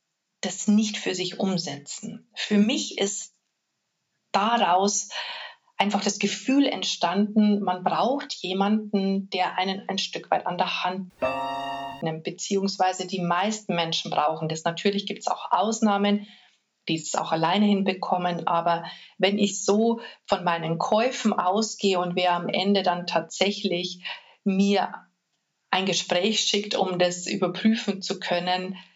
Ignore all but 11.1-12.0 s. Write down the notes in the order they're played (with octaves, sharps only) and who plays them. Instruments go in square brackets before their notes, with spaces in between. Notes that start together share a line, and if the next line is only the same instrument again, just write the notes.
[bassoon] C#3 [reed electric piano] C4 D6 A6 [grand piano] E5 E7 [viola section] A#5